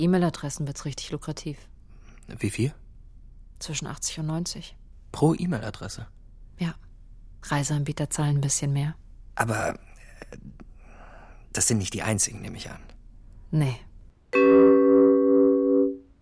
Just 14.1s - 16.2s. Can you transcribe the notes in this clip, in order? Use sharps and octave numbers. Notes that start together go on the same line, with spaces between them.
C#4 G4 B4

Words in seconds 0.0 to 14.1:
E-Mail-Adressen wird's richtig lukrativ. Wie viel? Zwischen 80 und 90. Pro E-Mail-Adresse. Ja. Reiseanbieter zahlen ein bisschen mehr. Aber äh, das sind nicht die einzigen, nehme ich an. Nee.